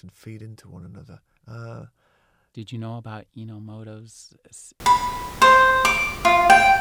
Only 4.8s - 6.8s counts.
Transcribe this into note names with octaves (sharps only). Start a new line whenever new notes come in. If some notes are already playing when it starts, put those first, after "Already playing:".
B5
C5
D6
F4
G5